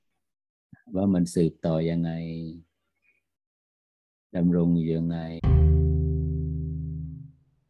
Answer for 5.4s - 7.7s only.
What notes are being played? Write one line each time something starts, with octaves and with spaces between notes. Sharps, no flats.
D#2 C3